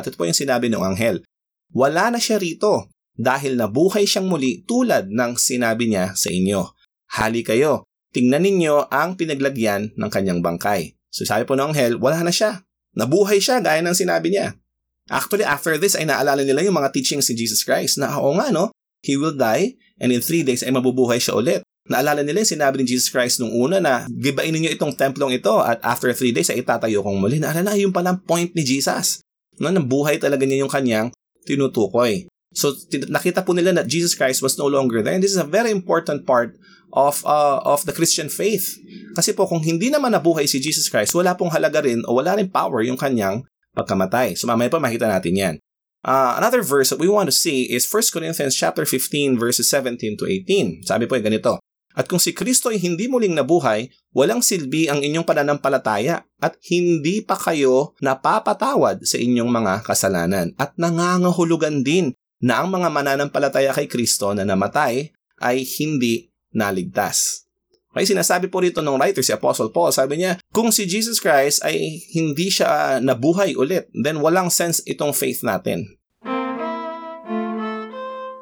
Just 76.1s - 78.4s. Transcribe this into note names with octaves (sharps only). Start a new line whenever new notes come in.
A#3 C4
E4
A3 F4
A4
C5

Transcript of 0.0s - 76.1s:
at ito po yung sinabi ng anghel. Wala na siya rito dahil nabuhay siyang muli tulad ng sinabi niya sa inyo. Hali kayo, tingnan ninyo ang pinaglagyan ng kanyang bangkay. So sabi po ng anghel, wala na siya. Nabuhay siya gaya ng sinabi niya. Actually, after this ay naalala nila yung mga teachings si Jesus Christ na oo nga no, He will die and in three days ay mabubuhay siya ulit. Naalala nila yung sinabi ni Jesus Christ nung una na gibain niyo itong templong ito at after three days ay itatayo kong muli. Naalala yung palang point ni Jesus. No, nabuhay talaga niya yung kanyang tinutukoy. So nakita po nila na Jesus Christ was no longer there. And this is a very important part of uh, of the Christian faith. Kasi po kung hindi naman nabuhay si Jesus Christ, wala pong halaga rin o wala rin power yung kanyang pagkamatay. So mamaya pa makita natin yan. Uh, another verse that we want to see is 1 Corinthians chapter 15 verses 17 to 18. Sabi po ay ganito, At kung si Kristo ay hindi muling nabuhay, walang silbi ang inyong pananampalataya at hindi pa kayo napapatawad sa inyong mga kasalanan at nangangahulugan din na ang mga mananampalataya kay Kristo na namatay ay hindi naligtas. Okay, sinasabi po rito ng writer, si Apostle Paul, sabi niya, kung si Jesus Christ ay hindi siya nabuhay ulit, then walang sense itong faith natin.